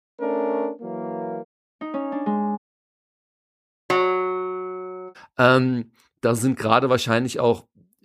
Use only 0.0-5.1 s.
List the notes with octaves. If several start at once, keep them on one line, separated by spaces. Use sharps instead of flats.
A3 C#4 D4 A#4
E3 F#3 A#3
D#4
C#4
D4
G#3
F#3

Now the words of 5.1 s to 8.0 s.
Ähm, da sind gerade wahrscheinlich auch